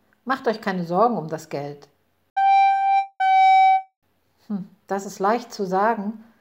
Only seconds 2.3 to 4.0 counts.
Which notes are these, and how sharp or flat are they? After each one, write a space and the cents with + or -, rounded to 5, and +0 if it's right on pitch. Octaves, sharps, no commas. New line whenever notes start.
G5 +0
G5 -45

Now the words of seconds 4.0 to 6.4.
Hm, das ist leicht zu sagen